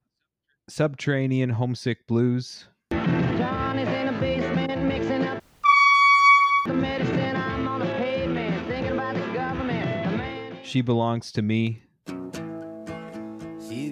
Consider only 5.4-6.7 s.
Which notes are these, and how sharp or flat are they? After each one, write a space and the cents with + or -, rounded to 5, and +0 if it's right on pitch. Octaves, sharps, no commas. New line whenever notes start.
C#6 +30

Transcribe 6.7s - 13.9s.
the medicine. I'm on the pavement thinking about the government. The man. She belongs to me. She's